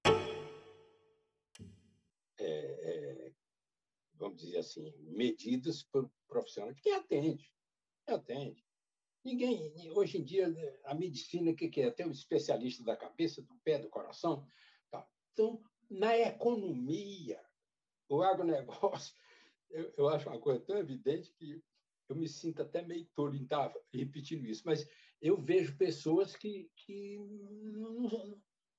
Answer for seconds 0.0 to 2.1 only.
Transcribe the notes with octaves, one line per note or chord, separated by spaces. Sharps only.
C#4 D#4 F#4 A4